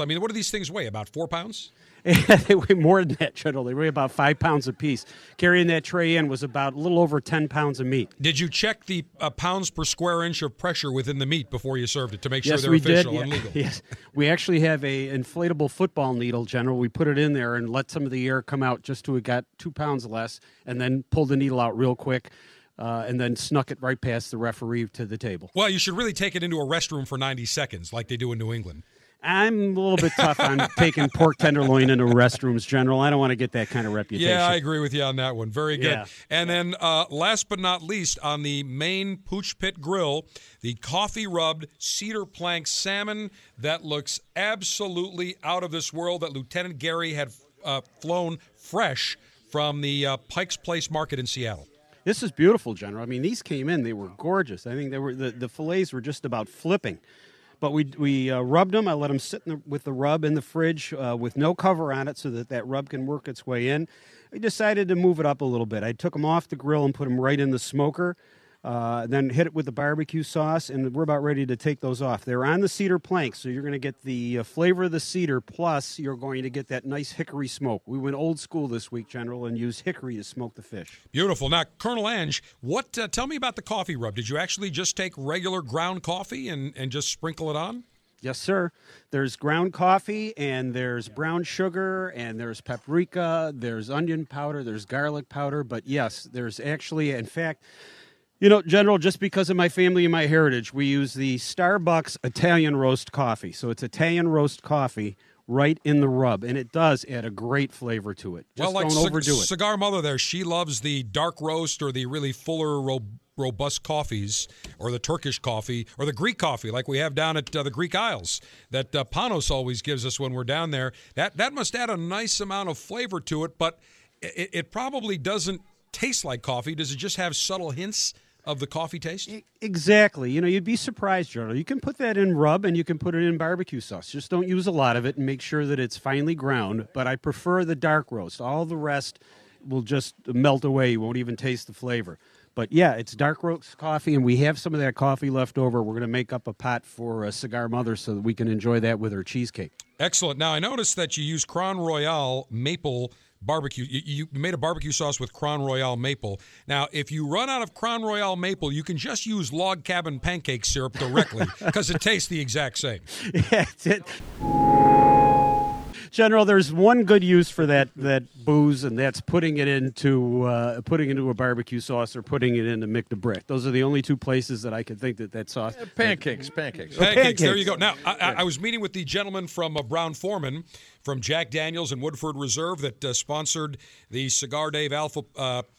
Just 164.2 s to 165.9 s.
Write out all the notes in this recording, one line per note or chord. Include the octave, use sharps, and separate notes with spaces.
G#1 A2 C#3 C4 G#5